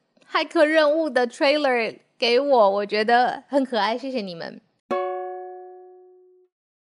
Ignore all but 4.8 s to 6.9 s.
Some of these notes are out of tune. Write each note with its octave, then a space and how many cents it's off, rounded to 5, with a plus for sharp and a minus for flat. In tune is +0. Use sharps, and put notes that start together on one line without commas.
F#4 -20 C#5 +30